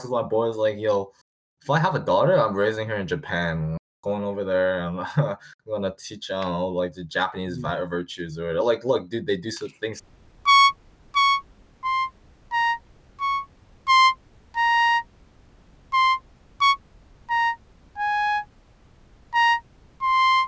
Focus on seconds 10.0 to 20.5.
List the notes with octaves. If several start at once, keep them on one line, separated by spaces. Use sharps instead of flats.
C#6
C#6
C6
A#5
C#6
C6
A#5
C6
C#6
A#5
G#5
A#5
C6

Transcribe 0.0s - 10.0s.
with my boys. Like, yo, if I have a daughter, I'm raising her in Japan. Going over there, I'm, gonna teach her all like the Japanese vi- virtues or whatever. Like, look, dude, they do so, things